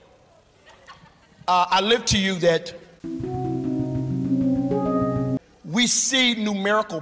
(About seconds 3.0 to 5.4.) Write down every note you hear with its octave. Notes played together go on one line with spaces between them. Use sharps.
C4 E4
C3 F#4
C3
E4
F#3
C4 D#4
C3
C3
F#3
C4 C#4
C3 C4
C3 C#4
F#3 G#4
C4 D#5
C3
C3